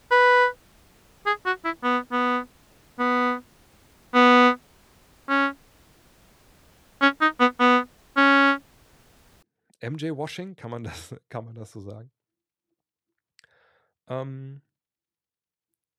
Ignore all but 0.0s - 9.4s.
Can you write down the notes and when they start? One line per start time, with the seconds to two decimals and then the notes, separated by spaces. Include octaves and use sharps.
0.11 B4
1.26 G#4
1.46 F#4
1.65 E4
1.84 B3
2.12 B3
2.99 B3
4.14 B3
5.29 C#4
7.02 C#4
7.21 D#4
7.40 B3
7.60 B3
8.17 C#4